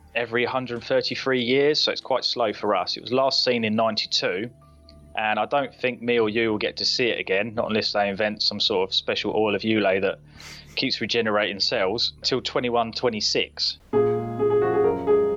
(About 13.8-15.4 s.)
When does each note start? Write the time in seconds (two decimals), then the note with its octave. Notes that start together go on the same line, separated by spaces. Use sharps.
13.93 A#2 G#4
14.16 G#3
14.39 A#2 G#4
14.50 G#4
14.62 F3 F#4
14.74 G#4
14.84 F#2 A#4
15.07 G#3 G#4